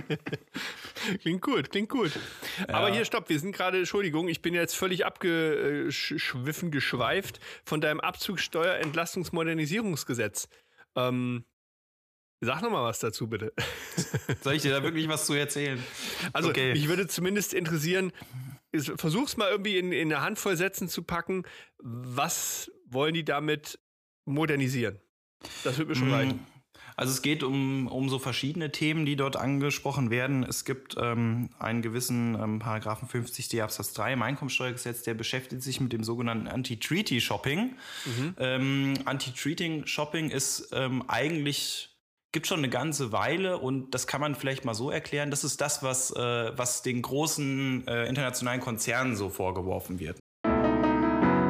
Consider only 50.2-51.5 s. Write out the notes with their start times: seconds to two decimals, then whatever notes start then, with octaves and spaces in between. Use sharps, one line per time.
50.44 C#2 B2 A3 E4
50.64 D#4
50.83 D#4
51.02 E4
51.22 F#2 C#3 F#3 B3 E4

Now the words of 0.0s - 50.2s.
klingt gut, klingt gut. Ja. Aber hier, stopp, wir sind gerade, Entschuldigung, ich bin jetzt völlig abgeschwiffen, geschweift von deinem Abzugssteuerentlastungsmodernisierungsgesetz. Ähm, sag noch mal was dazu, bitte. Soll ich dir da wirklich was zu erzählen? Also, okay. mich würde zumindest interessieren, versuch's mal irgendwie in, in eine Handvoll Sätzen zu packen. Was wollen die damit modernisieren? Das wird mir schon mm. reichen. Also es geht um, um so verschiedene Themen, die dort angesprochen werden. Es gibt ähm, einen gewissen ähm, Paragraphen 50d Absatz 3 im Einkommensteuergesetz, der beschäftigt sich mit dem sogenannten Anti-Treaty-Shopping. Mhm. Ähm, Anti-Treating-Shopping ist ähm, eigentlich gibt schon eine ganze Weile und das kann man vielleicht mal so erklären. Das ist das, was, äh, was den großen äh, internationalen Konzernen so vorgeworfen wird.